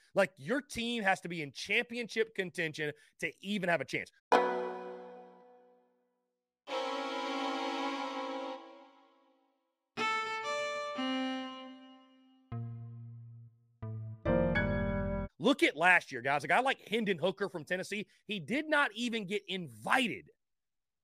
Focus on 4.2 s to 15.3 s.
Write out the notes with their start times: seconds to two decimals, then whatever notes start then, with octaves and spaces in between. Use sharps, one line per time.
4.32 F#3 B3 B4
6.69 C4 C#4 E4 A#4
9.97 A4
10.44 D5
10.96 C4
12.52 A#2
13.82 A2
14.25 F1 D#3 F3 A#3 E4 A#4 C5 D5
14.55 G#2 G3 F#6 G#6 C#7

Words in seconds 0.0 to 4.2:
Like your team has to be in championship contention to even have a chance.